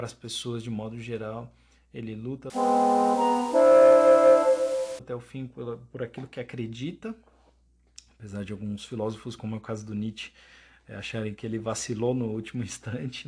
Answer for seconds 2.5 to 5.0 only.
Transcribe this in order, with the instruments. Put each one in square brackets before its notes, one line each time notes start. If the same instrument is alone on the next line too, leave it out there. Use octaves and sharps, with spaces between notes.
[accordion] G#3 B3 C4
[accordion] B3 [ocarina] A#5
[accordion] D4 E4 [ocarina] C5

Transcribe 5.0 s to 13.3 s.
até o fim por, por aquilo que acredita, apesar de alguns filósofos, como é o caso do Nietzsche, é, acharem que ele vacilou no último instante,